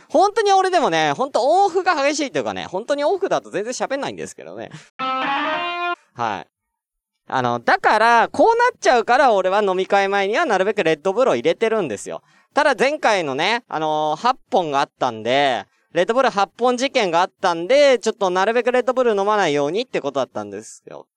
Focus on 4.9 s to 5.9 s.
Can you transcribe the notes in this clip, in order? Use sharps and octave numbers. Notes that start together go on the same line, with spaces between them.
C4
D4
C#4
D4
D#4
F4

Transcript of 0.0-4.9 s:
本当に俺でもね、本当オフが激しいというかね、本当にオフだと全然喋んないんですけどね。